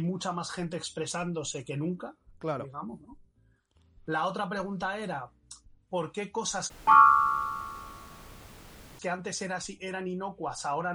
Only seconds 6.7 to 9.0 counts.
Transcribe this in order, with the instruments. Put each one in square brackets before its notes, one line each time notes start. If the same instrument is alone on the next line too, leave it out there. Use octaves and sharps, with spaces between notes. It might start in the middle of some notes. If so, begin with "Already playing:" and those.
[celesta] A5 C#6 D6 E6 F6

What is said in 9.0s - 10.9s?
que antes eran, eran inocuas ahora